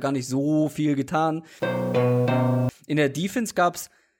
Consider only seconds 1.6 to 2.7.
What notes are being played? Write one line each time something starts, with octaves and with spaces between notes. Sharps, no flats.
B1 C5
B2 B4
B2 C5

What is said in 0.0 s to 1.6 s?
gar nicht so viel getan.